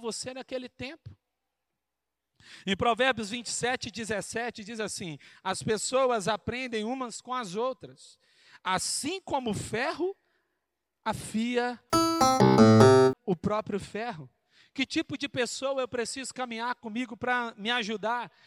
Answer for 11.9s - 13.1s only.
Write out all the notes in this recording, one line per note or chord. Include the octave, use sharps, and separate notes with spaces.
E4
C4
C2
A2
C3